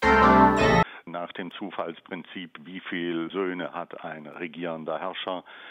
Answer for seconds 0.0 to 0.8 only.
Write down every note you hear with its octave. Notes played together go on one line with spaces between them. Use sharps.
C#2 A3 A4 A#4 C5 G5
C3 G3 A3 D4
A#1 C#3 A4 D#5 E5 A#6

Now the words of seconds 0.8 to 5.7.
nach dem Zufallsprinzip, wie viele Söhne hat ein regierender Herrscher,